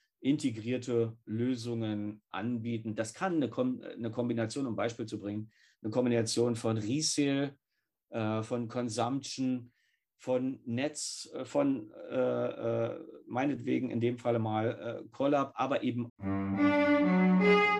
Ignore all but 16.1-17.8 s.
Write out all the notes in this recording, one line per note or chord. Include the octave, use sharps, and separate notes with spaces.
G2
D4
F#3
G#4